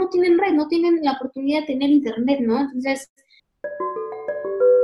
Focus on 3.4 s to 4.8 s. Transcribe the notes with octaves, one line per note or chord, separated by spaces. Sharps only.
D5
F#4
A4
F#5
D5
G4
B4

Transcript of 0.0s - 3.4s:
no tienen red, no tienen la oportunidad de tener internet, ¿no? Entonces,